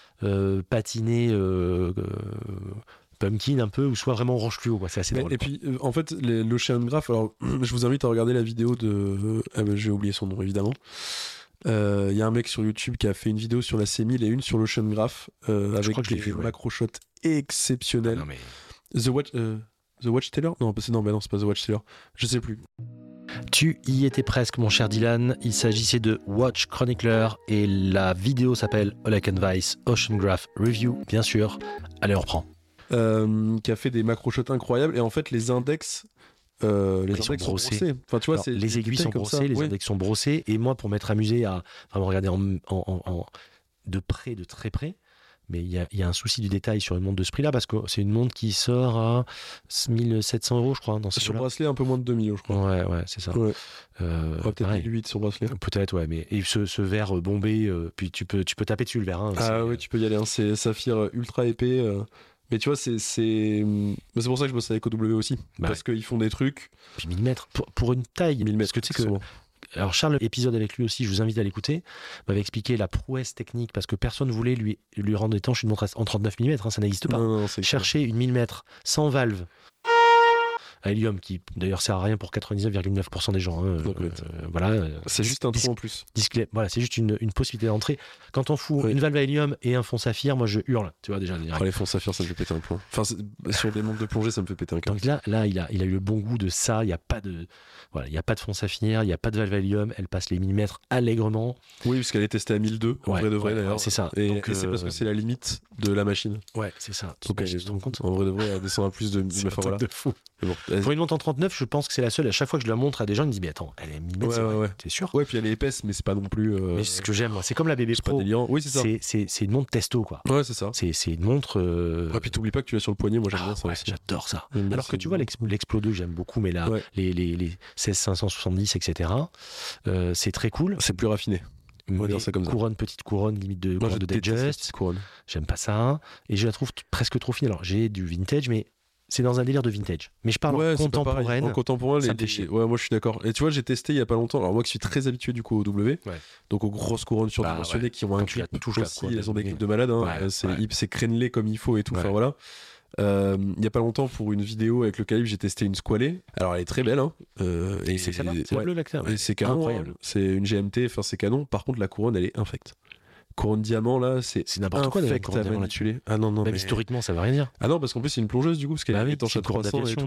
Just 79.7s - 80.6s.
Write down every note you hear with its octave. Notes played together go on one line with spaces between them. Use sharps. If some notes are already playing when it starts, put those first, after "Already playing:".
A#4